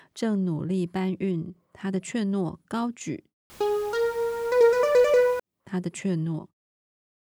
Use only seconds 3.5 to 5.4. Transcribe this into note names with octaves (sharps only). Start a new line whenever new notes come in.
G#4
A#4
B4
A#4
B4
D5
B4
D5
B4